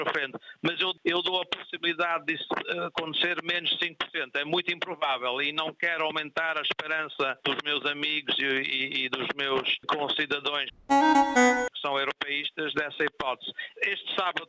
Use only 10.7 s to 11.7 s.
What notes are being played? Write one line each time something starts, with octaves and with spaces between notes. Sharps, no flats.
C#4
D#4
C#4
B3